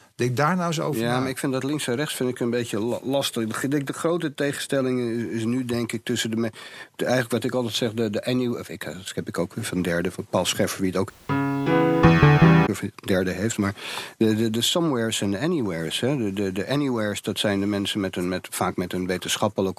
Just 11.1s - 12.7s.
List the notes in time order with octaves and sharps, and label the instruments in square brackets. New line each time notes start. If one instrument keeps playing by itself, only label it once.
[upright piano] C#3
E3 B3
[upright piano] E2 [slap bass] E3
[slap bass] D3
[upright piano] C#3 G3 [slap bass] E3